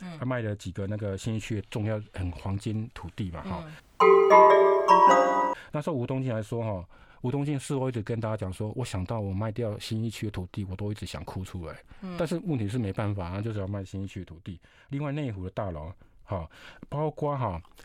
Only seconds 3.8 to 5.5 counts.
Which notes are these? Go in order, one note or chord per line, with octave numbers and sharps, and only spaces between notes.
F#4 G4 A4 G5 C6
D#4 F4 G4 G#4 D#5
G#4 D5 E5
F4 D5 A#5 B5 C#6
C#4 D4 C5 F5 D#6